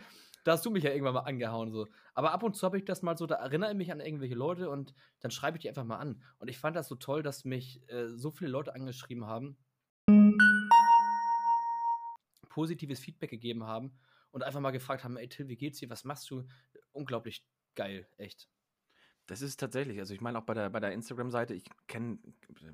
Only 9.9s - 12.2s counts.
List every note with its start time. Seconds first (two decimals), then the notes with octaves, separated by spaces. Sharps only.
10.08 G#3
10.40 F#6
10.71 A#5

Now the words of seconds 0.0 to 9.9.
Da hast du mich ja irgendwann mal angehauen. So. Aber ab und zu habe ich das mal so, da erinnere ich mich an irgendwelche Leute und dann schreibe ich die einfach mal an. Und ich fand das so toll, dass mich äh, so viele Leute angeschrieben haben,